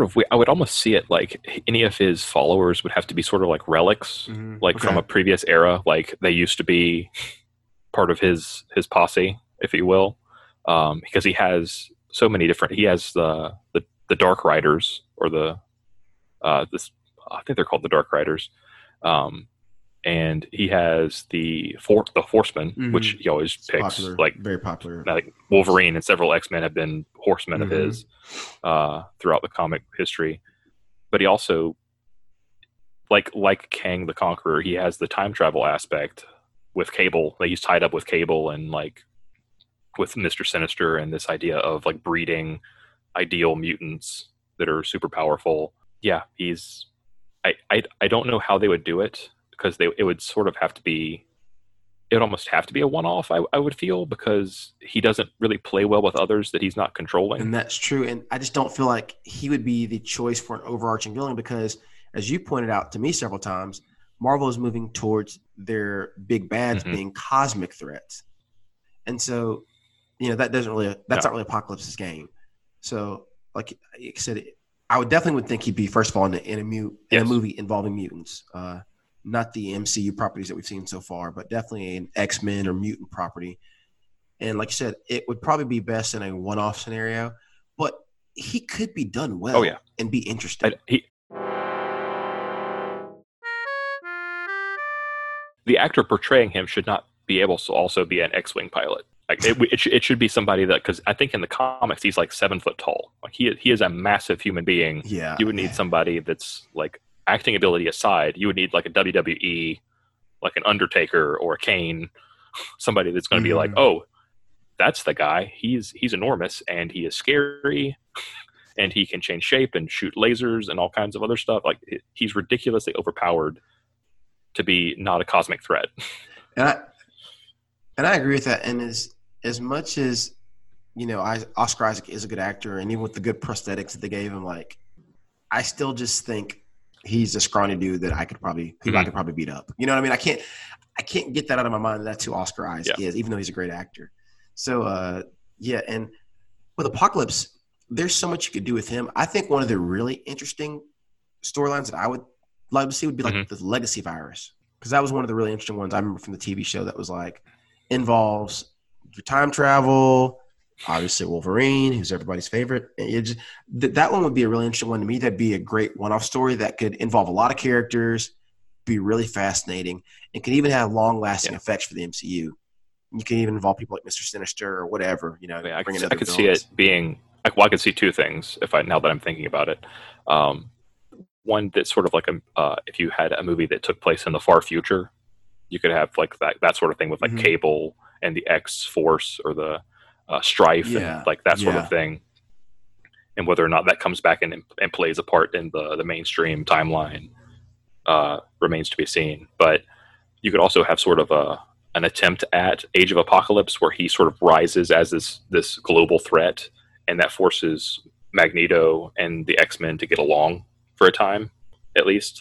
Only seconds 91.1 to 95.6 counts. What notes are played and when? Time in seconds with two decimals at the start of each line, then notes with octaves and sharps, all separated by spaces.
91.33 G2 B2 E3 G3 G#3 C5
93.44 A#4
93.66 C#5
94.04 F4
94.47 G4
94.77 D5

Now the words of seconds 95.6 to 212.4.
the actor portraying him should not be able to also be an X-wing pilot. Like it, it, should, it should be somebody that because I think in the comics he's like seven foot tall. Like he he is a massive human being. yeah. You would need somebody that's like acting ability aside. You would need like a WWE, like an Undertaker or a Kane, somebody that's going to be like, Mhm. oh, that's the guy. He's he's enormous and he is scary. And he can change shape and shoot lasers and all kinds of other stuff. Like it- he's ridiculously overpowered to be not a cosmic threat. And I and I agree with that. And as as much as you know, I, Oscar Isaac is a good actor, and even with the good prosthetics that they gave him, like I still just think he's a scrawny dude that I could probably who I Mhm. could probably beat up. You know what I mean? I can't I can't get that out of my mind. that That's who Oscar Isaac is, even though he's a great actor. So uh, yeah, and with Apocalypse, there's so much you could do with him. I think one of the really interesting storylines that I would love to see would be like Mhm. the legacy virus because that was one of the really interesting ones I remember from the TV show that was like involves your time travel, obviously Wolverine, who's everybody's favorite. It just, th- that one would be a really interesting one to me. That'd be a great one-off story that could involve a lot of characters, be really fascinating, and can even have long-lasting Yeah. effects for the MCU. You can even involve people like Mister Sinister or whatever. You know, I could, I could see it being. Well, I could see two things if I now that I'm thinking about it. Um, one that's sort of like a uh, if you had a movie that took place in the far future, you could have like that that sort of thing with like Mhm. Cable and the X Force or the uh, Stryfe Yeah, and like that sort yeah. of thing. And whether or not that comes back and, and plays a part in the the mainstream timeline uh, remains to be seen. But you could also have sort of a an attempt at Age of Apocalypse where he sort of rises as this this global threat, and that forces Magneto and the X Men to get along for a time, at least,